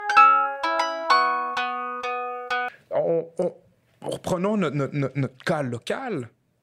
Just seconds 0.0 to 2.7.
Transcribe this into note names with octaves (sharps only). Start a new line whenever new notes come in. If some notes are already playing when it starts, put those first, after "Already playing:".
Already playing: G#4
G6
C#4 E6
E4
B5
B3 C#6
B3
B3
B3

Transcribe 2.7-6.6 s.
on, on- reprenons notre, notre- notre- notre cas local.